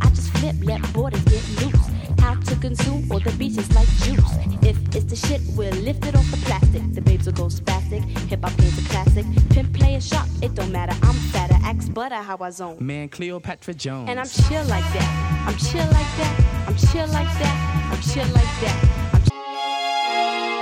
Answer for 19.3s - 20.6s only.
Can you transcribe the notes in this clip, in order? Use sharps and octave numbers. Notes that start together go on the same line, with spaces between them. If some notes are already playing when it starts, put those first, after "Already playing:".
Already playing: C#4 G#4 C#5
F5 G#5
A#3 F4 G#4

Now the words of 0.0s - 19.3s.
I let borders get loose. How to consume all the beaches like juice. If it's the shit, we'll lift it off the plastic. The babes will go spastic. Hip hop game's a classic. Pimp play a shot, it don't matter. I'm fatter, axe butter how I zone. Man, Cleopatra Jones. And I'm chill like that. I'm chill like that. I'm chill like that. I'm chill like that. I'm